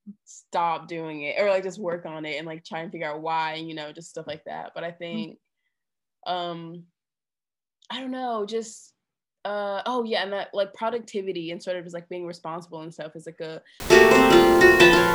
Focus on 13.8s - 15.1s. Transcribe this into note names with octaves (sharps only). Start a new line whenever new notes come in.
A3 A#3 F#4 G4
C4 C5
G3 F4
F#4
F3 B4 G5 A5
F4 C#5